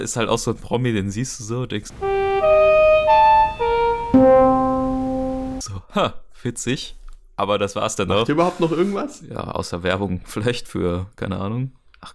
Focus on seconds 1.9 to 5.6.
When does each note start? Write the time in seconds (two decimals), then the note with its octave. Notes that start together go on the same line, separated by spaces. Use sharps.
2.02 G4
2.42 D#5
3.09 A5
3.61 A#4
4.14 C4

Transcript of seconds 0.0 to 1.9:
ist halt auch so ein Promi, den siehst du so, denkst